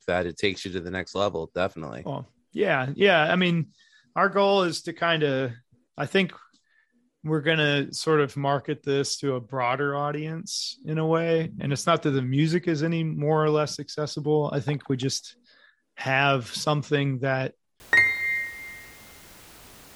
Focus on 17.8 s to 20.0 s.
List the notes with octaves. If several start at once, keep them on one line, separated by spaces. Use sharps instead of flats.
A#6 C7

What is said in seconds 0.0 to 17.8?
that it takes you to the next level. Definitely. Well, yeah, yeah. I mean, our goal is to kind of, I think we're going to sort of market this to a broader audience in a way. And it's not that the music is any more or less accessible. I think we just have something that